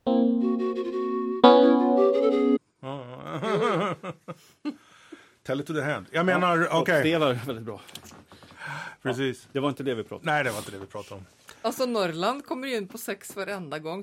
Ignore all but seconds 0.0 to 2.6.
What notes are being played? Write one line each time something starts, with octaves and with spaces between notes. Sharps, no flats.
A#3 C4 E4
F#4
F#4
F#4
F4
F#4
B3 C#4 E4
E4
F4
G4
G#4
A4
G#4